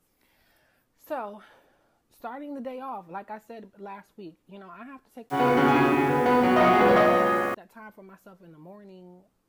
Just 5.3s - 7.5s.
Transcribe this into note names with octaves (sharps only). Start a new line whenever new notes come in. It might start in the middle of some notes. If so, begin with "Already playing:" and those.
Already playing: C#3 F#5
B3
F#5
C#3
G#5
C#3
C#3
B3
B3
F#3
D#5
F#3 F#5
G#4
C#2 B4
C#5
D#5